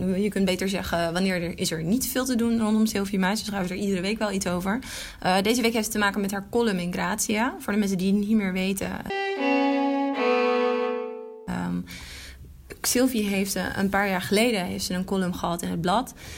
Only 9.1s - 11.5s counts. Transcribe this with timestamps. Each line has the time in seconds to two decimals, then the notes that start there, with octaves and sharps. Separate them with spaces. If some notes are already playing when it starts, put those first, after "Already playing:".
Already playing: G4
9.39 B3 C#4
10.16 A3 B3